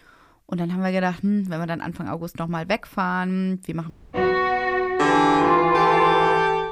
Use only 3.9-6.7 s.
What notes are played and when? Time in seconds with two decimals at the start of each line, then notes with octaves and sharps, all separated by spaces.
4.14 B3 F#4
4.99 D3 E3 G4
5.40 F4
5.75 G4 A4